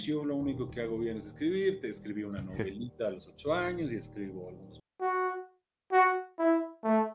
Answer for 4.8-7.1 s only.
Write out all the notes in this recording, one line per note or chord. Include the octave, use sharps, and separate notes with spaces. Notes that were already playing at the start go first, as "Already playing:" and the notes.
F#4
F#4
E4
A3